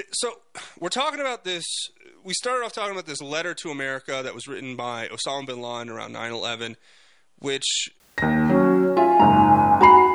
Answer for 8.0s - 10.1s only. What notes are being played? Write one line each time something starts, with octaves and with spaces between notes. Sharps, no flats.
D#2 A#6
F#3 C#4
F4 E5 G#5
F#1 G#2 A#5
F#4 F#5 A#5 B5 C7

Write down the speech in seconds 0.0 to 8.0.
so we're talking about this. We started off talking about this letter to America that was written by Osama bin Laden around 9/11, which